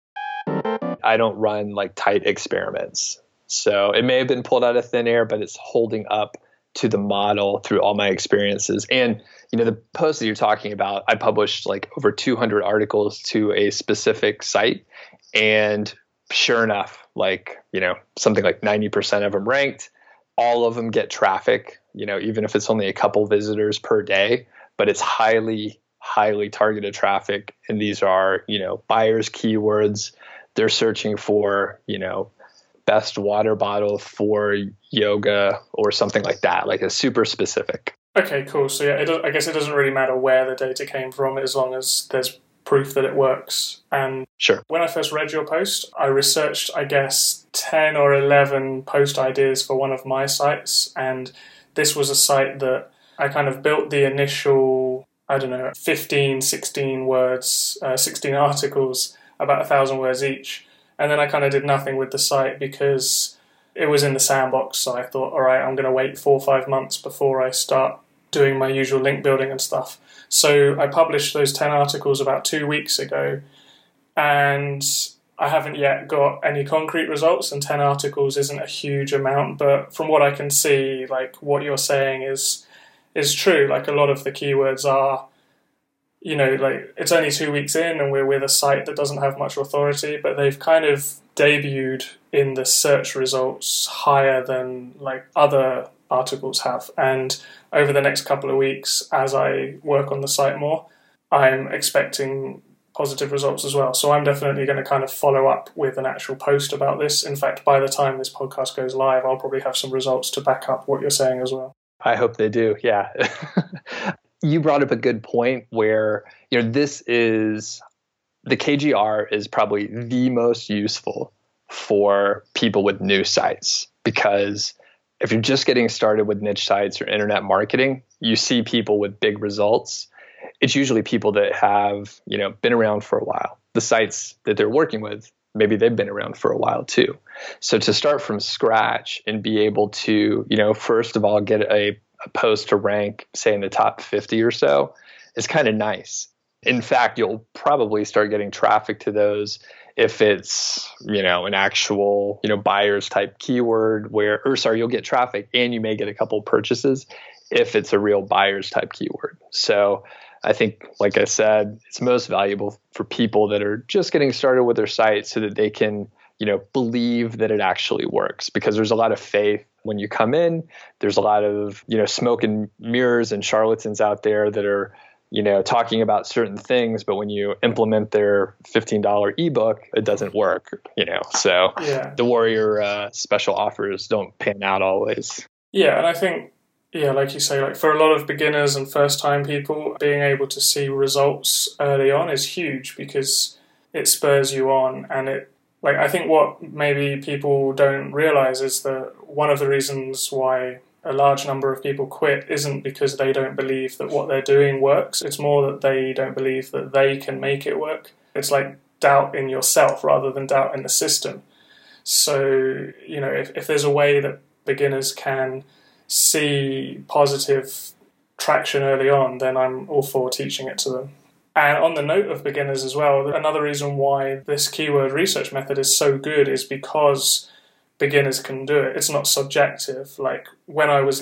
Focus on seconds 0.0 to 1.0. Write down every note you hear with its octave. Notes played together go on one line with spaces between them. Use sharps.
G5 G#5
D#3 F#3 G3 C4 A4 A#4
A3 A4 A#4 C5 G5
F3 B3 C#4 D5